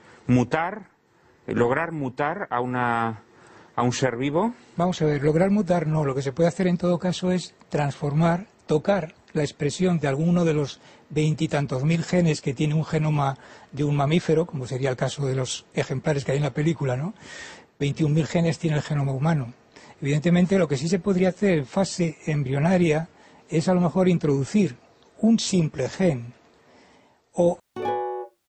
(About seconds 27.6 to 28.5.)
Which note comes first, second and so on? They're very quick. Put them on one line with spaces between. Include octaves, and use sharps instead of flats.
F#4 A4 D5 G#5 B4